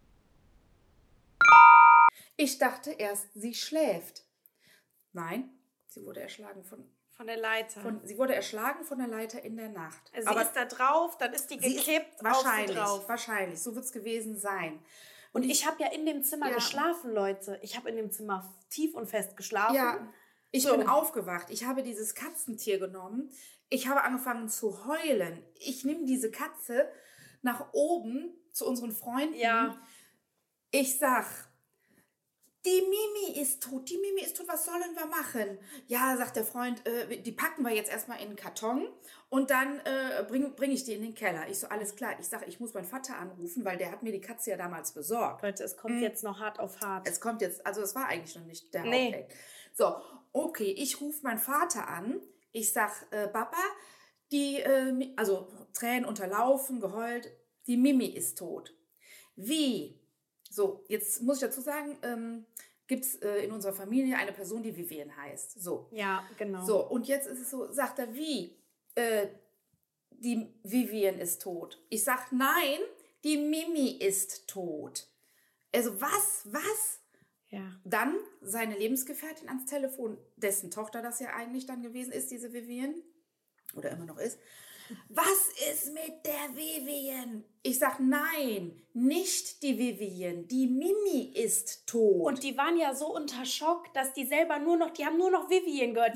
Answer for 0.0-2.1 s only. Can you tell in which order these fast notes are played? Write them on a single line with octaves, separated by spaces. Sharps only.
F6 D7 D#6 A#5 B5